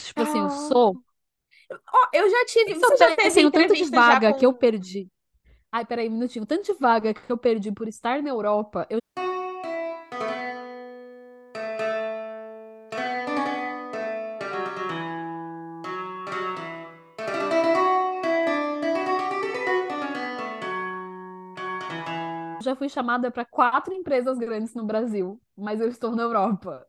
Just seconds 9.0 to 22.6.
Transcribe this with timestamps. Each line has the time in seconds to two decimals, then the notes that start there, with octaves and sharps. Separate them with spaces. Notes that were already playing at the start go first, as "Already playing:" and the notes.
9.17 F#4
9.63 E4
10.12 B3
10.21 A3
10.28 B3
11.55 A3
11.79 A3
12.92 A3
12.97 B3
13.27 D4
13.37 C#4
13.46 B3
13.93 A3
14.41 G3
14.53 F#3
14.66 G3
14.76 F#3
14.89 E3
15.84 F#3
16.27 G3
16.32 F#3
16.57 E3
17.18 A3
17.27 G3
17.34 E4
17.40 D4
17.51 E4
17.64 E4
17.75 F#4
18.23 E4
18.47 D4
18.82 E4
18.95 F#4
19.06 F#4
19.19 G4
19.31 G4
19.43 A4
19.54 B4
19.67 F#4
19.90 D4
20.02 C#4
20.15 B3
20.38 A3
20.62 F#3
21.57 F#3
21.81 F#3
21.90 E3
22.06 E3